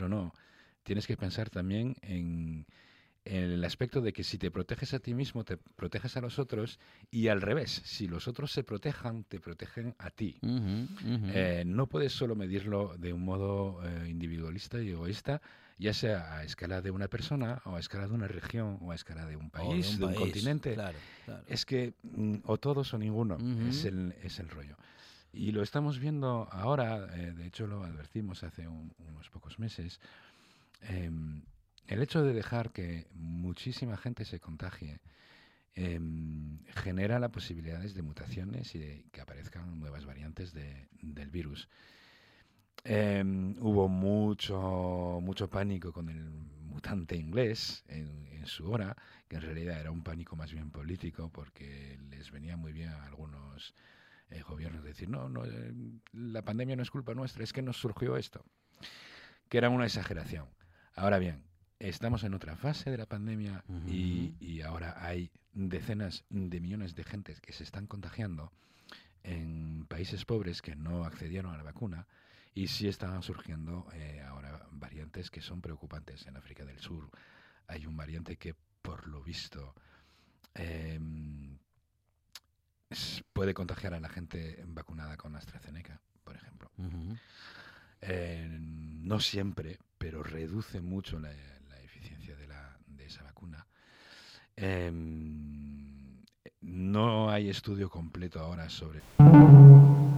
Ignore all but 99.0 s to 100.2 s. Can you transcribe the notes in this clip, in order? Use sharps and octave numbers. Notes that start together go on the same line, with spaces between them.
D3
E3
D4
D#3
C#3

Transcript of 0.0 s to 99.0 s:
o no, tienes que pensar también en, en el aspecto de que si te proteges a ti mismo, te proteges a los otros y al revés, si los otros se protejan, te protegen a ti. Eh, no puedes solo medirlo de un modo eh, individualista y egoísta, ya sea a escala de una persona, o a escala de una región, o a escala de un país, de un, país, continente. Claro, claro. Es que mm, o todos o ninguno es, el, es el rollo. Y lo estamos viendo ahora, eh, de hecho lo advertimos hace un- unos pocos meses, em, el hecho de dejar que muchísima gente se contagie em, genera las posibilidades de mutaciones y de que aparezcan nuevas variantes de- del virus. Em, hubo mucho, mucho pánico con el mutante inglés en, su hora, que en realidad era un pánico más bien político porque les venía muy bien a algunos eh, gobiernos decir, no, no, eh, la pandemia no es culpa nuestra, es que nos surgió esto, que era una exageración. Ahora bien, estamos en otra fase de la pandemia y, y ahora hay decenas de millones de gentes que se están contagiando en países pobres que no accedieron a la vacuna y sí están surgiendo eh, ahora variantes que son preocupantes. En África del Sur hay un variante que, por lo visto, em, puede contagiar a la gente vacunada con AstraZeneca, por ejemplo. Eh, no siempre, pero reduce mucho la eficiencia de, la, de esa vacuna. Em, no hay estudio completo ahora sobre